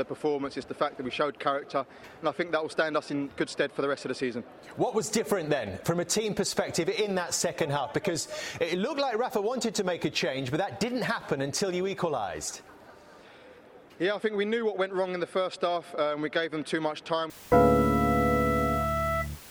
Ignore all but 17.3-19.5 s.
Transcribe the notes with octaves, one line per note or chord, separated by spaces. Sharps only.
D2 A2 A#3 C#4 G#4 B4 E5 F5